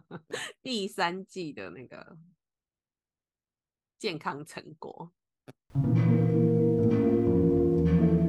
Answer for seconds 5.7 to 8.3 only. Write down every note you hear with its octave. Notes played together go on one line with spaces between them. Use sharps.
C#3
A#2 E3
A#3 E4 A#4
E3
A#3 E4 A#4
A2 C#4
F4 A#4
F2 C#4
E2
F4 A#4
E2
F3
A#3 E4 A4 E5